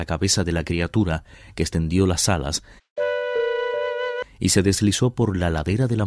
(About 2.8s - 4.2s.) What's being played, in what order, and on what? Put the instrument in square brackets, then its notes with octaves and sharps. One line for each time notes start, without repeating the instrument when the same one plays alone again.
[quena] B4 [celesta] D5
[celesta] A#4
D5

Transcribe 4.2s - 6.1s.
y se deslizó por la ladera de la